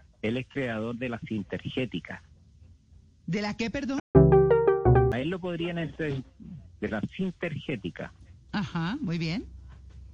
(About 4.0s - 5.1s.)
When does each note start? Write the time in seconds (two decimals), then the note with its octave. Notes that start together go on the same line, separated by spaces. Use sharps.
4.15 C#2 C#3 E3 G4
4.32 G4
4.51 A#4
4.68 G4
4.85 C#2 B2 F#4
4.95 G4